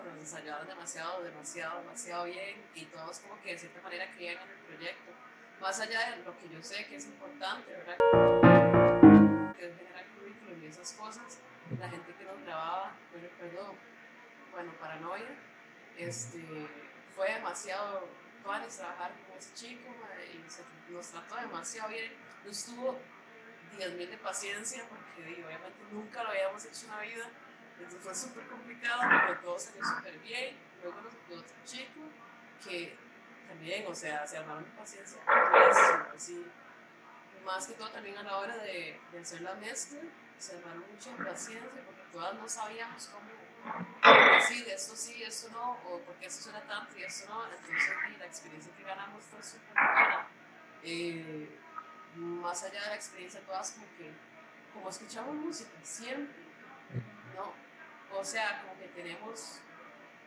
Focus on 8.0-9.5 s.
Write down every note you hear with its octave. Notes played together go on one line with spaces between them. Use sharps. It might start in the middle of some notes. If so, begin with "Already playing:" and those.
Already playing: A#4 C#5
A#1
A#2 F3
A#1
G#2 D#3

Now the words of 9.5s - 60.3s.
Que es generar currículum y esas cosas, la gente que nos grababa, yo recuerdo, bueno, Paranoia, este, fue demasiado tuanes trabajar con ese chico y se, nos trató demasiado bien, nos tuvo 10.000 de paciencia porque obviamente nunca lo habíamos hecho en la vida, entonces fue súper complicado, pero todo salió súper bien, luego nos tocó otro chico que también, o sea, se armaron de paciencia, así, más que todo también a la hora de, de hacer la mezcla, se armaron mucha paciencia porque todas no sabíamos cómo decir esto sí, esto no, o porque esto suena tanto y esto no, entonces la experiencia que ganamos fue súper buena. Eh, más allá de la experiencia, todas como que, como escuchamos música siempre, ¿no? O sea, como que tenemos,